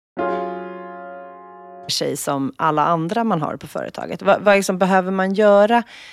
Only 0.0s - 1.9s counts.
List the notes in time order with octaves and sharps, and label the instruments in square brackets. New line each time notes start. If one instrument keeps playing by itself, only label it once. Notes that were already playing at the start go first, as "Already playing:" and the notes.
[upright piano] F#3 C#4 F4 G#4